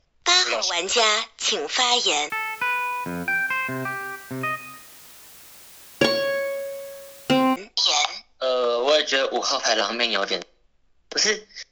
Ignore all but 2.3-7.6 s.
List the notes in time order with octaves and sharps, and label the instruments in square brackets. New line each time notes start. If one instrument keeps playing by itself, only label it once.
[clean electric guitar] A4
B4
F2
G5
C5
C3
G4
C3
D#5
[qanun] C#5 C#6
C4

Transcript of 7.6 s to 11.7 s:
言呃，我也觉得五号牌狼命有点，不是，